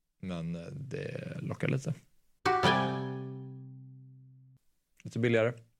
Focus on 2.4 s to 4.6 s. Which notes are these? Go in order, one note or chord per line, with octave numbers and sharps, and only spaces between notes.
F#4 G4
C3 G3 D5 G5 G#5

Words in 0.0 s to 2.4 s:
Men eh, det lockar lite.